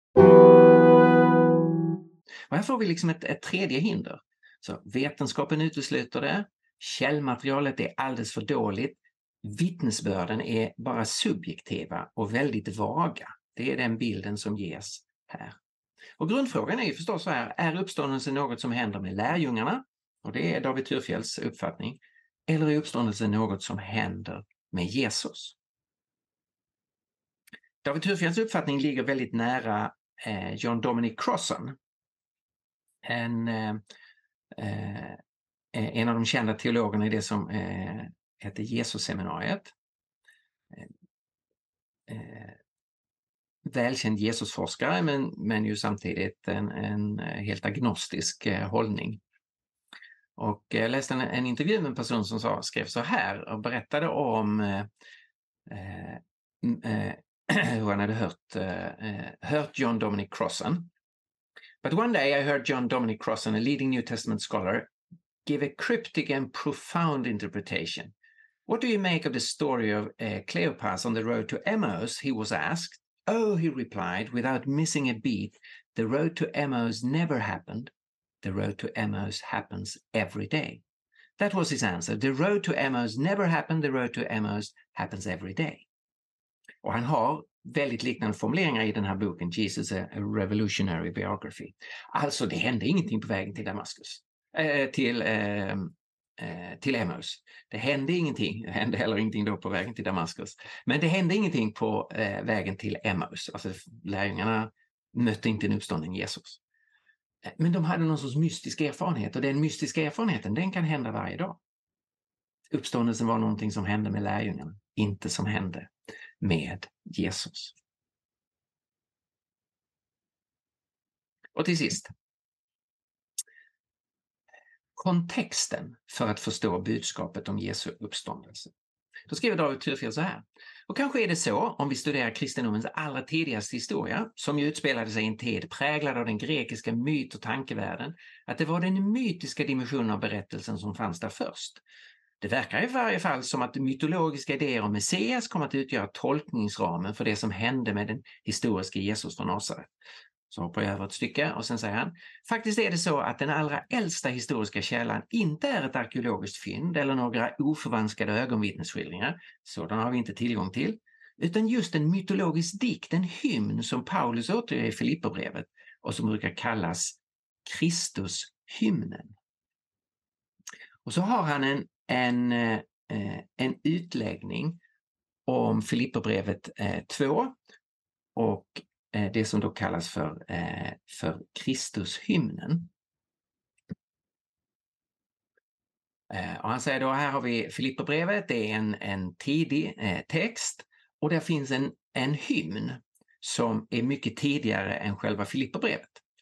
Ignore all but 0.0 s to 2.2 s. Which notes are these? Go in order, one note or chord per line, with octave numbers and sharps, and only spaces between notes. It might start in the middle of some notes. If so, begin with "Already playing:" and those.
E3 F#3 B3 G4 B4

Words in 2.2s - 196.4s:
Och här får vi liksom ett, ett tredje hinder. Så Vetenskapen utesluter det, källmaterialet är alldeles för dåligt, vittnesbörden är bara subjektiva och väldigt vaga. Det är den bilden som ges här. Och grundfrågan är ju förstås så här, är uppståndelsen något som händer med lärjungarna? Och det är David Thurfjells uppfattning. Eller är uppståndelsen något som händer med Jesus? David Thurfjells uppfattning ligger väldigt nära eh, John Dominic Crossan. En, eh, eh Eh, en av de kända teologerna i det som eh, hette Jesusseminariet. Eh, eh, välkänd Jesusforskare men, men ju samtidigt en, en eh, helt agnostisk eh, hållning. Och eh, jag läste en, en intervju med en person som sa, skrev så här och berättade om eh, eh, hur han hade hört, eh, hört John Dominic Crossan. But one day I heard John Dominic Crossan, a leading New Testament scholar, give a cryptic and profound interpretation. What do you make of the story of uh, Cleopas on the road to Emmaus? He was asked. Oh, he replied, without missing a beat, the road to Emmaus never happened. The road to Emmaus happens every day. That was his answer. The road to Emmaus never happened. The road to Emmaus happens every day. Och han har väldigt liknande formuleringar i den här boken Jesus a Revolutionary Biography. Alltså, det hände ingenting på vägen till Damaskus. Eh, till, ehm, eh, till Emmaus. Det hände ingenting, det hände heller ingenting då på vägen till Damaskus. Men det hände ingenting på eh, vägen till Emmaus. Alltså lärjungarna mötte inte en uppstånden Jesus. Eh, men de hade någon sorts mystisk erfarenhet och den mystiska erfarenheten den kan hända varje dag. Uppståndelsen var någonting som hände med lärjungarna, inte som hände med Jesus. Och till sist, kontexten för att förstå budskapet om Jesu uppståndelse. Då skriver David Thurfjell så här. Och kanske är det så, om vi studerar kristendomens allra tidigaste historia, som ju utspelade sig i en tid präglad av den grekiska myt och tankevärlden, att det var den mytiska dimensionen av berättelsen som fanns där först. Det verkar i varje fall som att mytologiska idéer om Messias kom att utgöra tolkningsramen för det som hände med den historiska Jesus från Nasaret. Så hoppar jag över ett stycke och sen säger han, faktiskt är det så att den allra äldsta historiska källan inte är ett arkeologiskt fynd eller några oförvanskade ögonvittnesskildringar, sådana har vi inte tillgång till, utan just en mytologisk dikt, en hymn som Paulus återger i Filipperbrevet och som brukar kallas Kristushymnen. Och så har han en, en, eh, en utläggning om Filipperbrevet eh, 2 och Eh, det som då kallas för, eh, för Kristushymnen. Eh, och han säger då, här har vi Filipperbrevet, det är en, en tidig text och där finns en, en hymn som är mycket tidigare än själva Filipperbrevet.